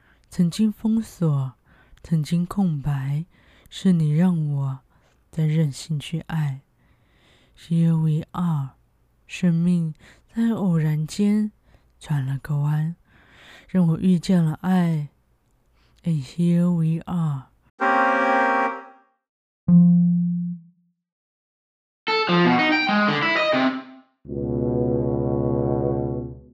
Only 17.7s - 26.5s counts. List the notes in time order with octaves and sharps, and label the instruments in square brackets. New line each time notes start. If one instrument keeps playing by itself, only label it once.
[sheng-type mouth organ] A#3 C4 C#4 G4 A#4 C5
[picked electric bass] F3
[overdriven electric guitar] A4
F3
B2
D#4
G5
G#3
D3
E4
D#5
C3
[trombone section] C#2 B2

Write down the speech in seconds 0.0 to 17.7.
曾经封锁，曾经空白，是你让我。在任性去爱，Here we are，生命在偶然间转了个弯，让我遇见了爱。And here we are，